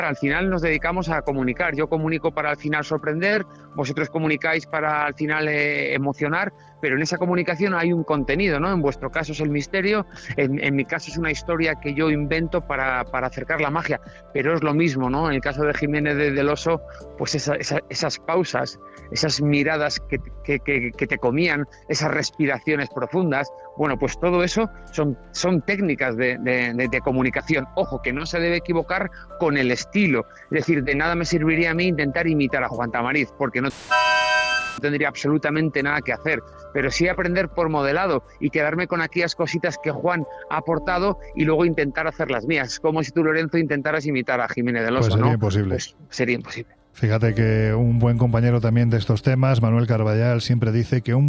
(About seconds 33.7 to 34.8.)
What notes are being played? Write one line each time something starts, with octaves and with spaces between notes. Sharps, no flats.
D#5 F#5 B5 E6 G6